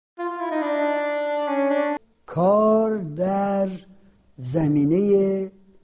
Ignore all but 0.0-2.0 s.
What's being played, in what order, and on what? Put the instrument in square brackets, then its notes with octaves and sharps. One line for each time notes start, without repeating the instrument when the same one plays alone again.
[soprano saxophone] F4
F4
E4
D#4
D4
C#4
D4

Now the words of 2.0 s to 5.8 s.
کار در زمینه